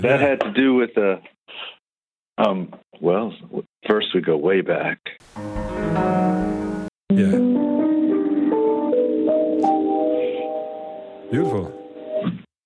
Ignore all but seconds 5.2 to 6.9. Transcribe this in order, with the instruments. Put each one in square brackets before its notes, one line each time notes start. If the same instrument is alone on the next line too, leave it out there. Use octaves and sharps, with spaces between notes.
[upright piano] G#2
[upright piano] G#2 [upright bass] G#3
[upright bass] F#3
[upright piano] G#3
[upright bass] E3
[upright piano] G#2 [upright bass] F#3
[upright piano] D#3
[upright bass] F#3 [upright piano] G#3
[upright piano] G#3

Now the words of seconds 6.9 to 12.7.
yeah. Beautiful.